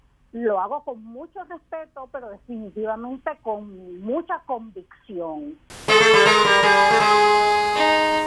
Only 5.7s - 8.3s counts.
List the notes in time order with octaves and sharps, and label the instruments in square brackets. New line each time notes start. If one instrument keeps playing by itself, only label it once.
[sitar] G#3 [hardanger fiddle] A4
[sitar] A3
G3
[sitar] G#3 [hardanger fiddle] A#4
[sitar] G3
[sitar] G3 [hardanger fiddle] G#4
[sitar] A3
G#3
[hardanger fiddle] D#4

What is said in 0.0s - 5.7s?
lo hago con mucho respeto, pero definitivamente con mucha convicción.